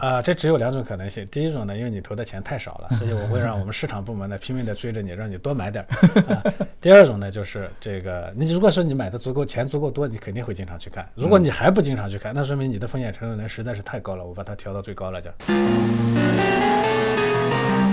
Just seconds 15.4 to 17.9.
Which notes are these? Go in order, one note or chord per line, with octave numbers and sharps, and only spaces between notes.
G#3 F4
A#2
A#2
A#2
F#3 D4
A3
G4
B2
G#4
A3
B2 A4
A3
B2 G#4
B2
C3 A#4
G3